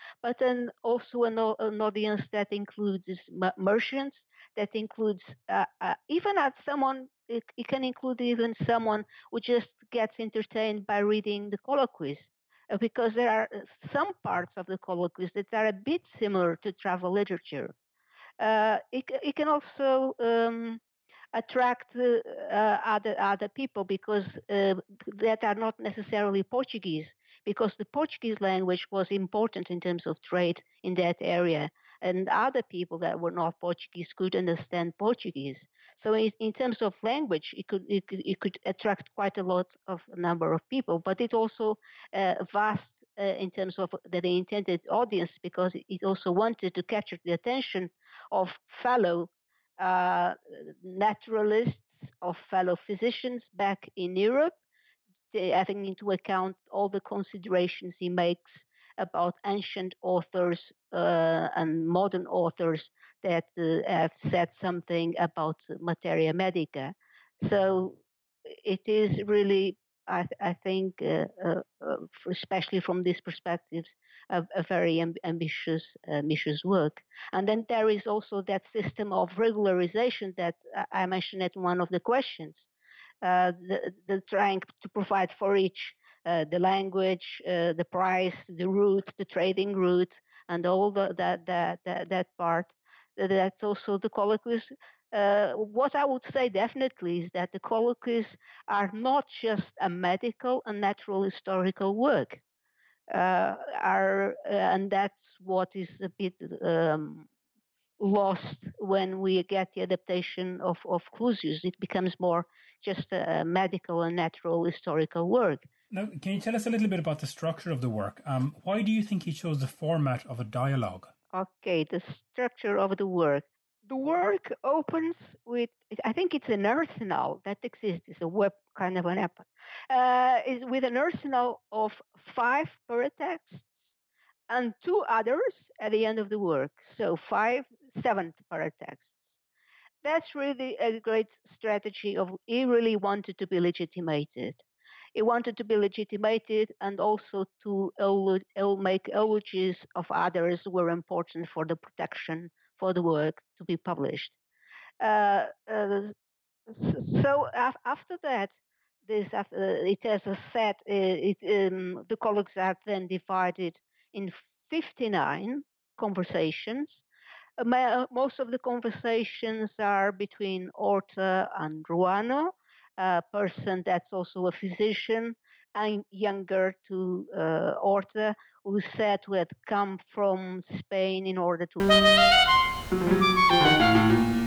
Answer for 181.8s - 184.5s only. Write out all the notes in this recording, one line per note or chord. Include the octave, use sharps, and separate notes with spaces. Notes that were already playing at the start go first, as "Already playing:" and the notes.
Already playing: G3
D#5
D#5
F5
F#5
C6
F#3
F3
G3
F#3
D6
C#6
F3 G5
D3
D#3 F#5
A2 F5
A2
A#2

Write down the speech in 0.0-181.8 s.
but then also an, an audience that includes merchants, that includes uh, uh, even at someone. It, it, can include even someone who just gets entertained by reading the colloquies uh, because there are some parts of the colloquies that are a bit similar to travel literature. Uh, it, it, can also um, attract uh, uh, other other people because uh, that are not necessarily Portuguese, because the Portuguese language was important in terms of trade in that area and other people that were not Portuguese could understand Portuguese. So in, in terms of language, it could, it could, it could attract quite a lot of number of people, but it also uh, vast uh, in terms of the intended audience because it also wanted to capture the attention of fellow uh, naturalists, of fellow physicians back in Europe, having into account all the considerations he makes about ancient authors uh, and modern authors that uh, have said something about materia medica. So it is really, I, I think, uh, uh especially from this perspective, a, a very amb- ambitious, ambitious work. And then there is also that system of regularization that I mentioned at one of the questions, uh, the, the trying to provide for each uh, the language, uh, the price, the route, the trading route, and all the, that, that, that, that part. That's also the colloquies uh, what I would say definitely is that the colloquies are not just a medical and natural historical work. Uh, are uh, and that's what is a bit um, lost when we get the adaptation of, of Clusius. It becomes more just a medical and natural historical work. Now, can you tell us a little bit about the structure of the work? Um, why do you think he chose the format of a dialogue? Okay, the structure of the work the work opens with I think it's an arsenal that exists. It's a web kind of an app. Uh, is with an arsenal of five paratexts and two others at the end of the work. So five, seven paratexts. That's really a great strategy of he really wanted to be legitimated. He wanted to be legitimated and also to make eulogies of others were important for the protection for the work to be published. Uh, uh, so af- after that, this uh, it has a set. Uh, it, um, the colloquies are then divided in 59 conversations. Most of the conversations are between Orta and Ruano, a person that's also a physician and younger to uh, Orta, who said who had come from Spain in order to